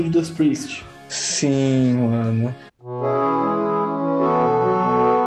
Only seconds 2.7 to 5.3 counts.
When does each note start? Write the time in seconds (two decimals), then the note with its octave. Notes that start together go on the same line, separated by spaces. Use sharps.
2.81 B2
3.01 C#4 E4 G#4
3.21 E3
3.41 G#3
3.60 E3
3.80 C#4
4.00 E3
4.19 B3 F#4 A4
4.39 B2
4.60 F#3
4.79 B2
4.99 B3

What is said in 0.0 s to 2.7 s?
Judas Priest. Sim, mano.